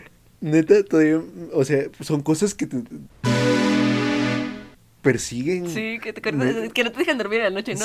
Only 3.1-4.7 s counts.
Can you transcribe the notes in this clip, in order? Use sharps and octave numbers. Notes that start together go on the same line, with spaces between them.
B2 G#3 B3 D4 B4